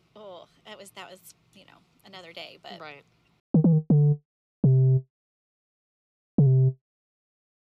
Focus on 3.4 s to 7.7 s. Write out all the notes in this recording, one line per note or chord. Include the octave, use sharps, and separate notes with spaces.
D#3
E3
D#3
D3
C3
C#3
C3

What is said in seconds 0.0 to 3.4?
oh that was that was you know another day. But right.